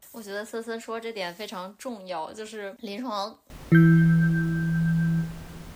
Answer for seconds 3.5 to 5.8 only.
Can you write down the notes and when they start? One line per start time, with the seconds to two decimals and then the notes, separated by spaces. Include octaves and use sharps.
3.72 E3 G6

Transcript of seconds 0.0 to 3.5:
我觉得森森说这点非常重要，就是临床。